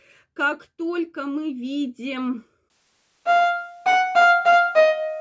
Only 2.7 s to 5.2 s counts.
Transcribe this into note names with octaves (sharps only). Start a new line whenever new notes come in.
F5
F#5
F5
F5
D#5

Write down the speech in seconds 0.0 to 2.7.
как только мы видим